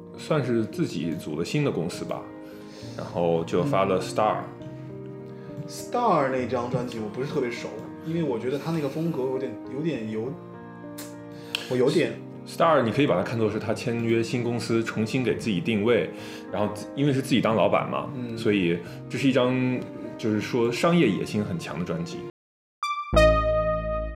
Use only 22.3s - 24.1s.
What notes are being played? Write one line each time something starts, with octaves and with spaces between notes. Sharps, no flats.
D6
A1 D#5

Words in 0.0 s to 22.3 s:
算是自己组了新的公司吧，然后就发了 Star。Star 那张专辑我不是特别熟，因为我觉得他那个风格有点有点有，我有点 Star，你可以把它看作是他签约新公司，重新给自己定位，然后因为是自己当老板嘛，嗯所以这是一张就是说商业野心很强的专辑。